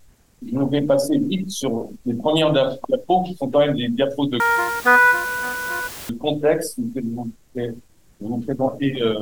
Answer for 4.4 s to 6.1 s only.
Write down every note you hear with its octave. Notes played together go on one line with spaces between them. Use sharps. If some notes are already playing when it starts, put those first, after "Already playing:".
Already playing: A#4
F4
B3 B4
F4
B3
F4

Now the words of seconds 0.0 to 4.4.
je vais passer vite sur les premières diapos qui sont quand même des diapos de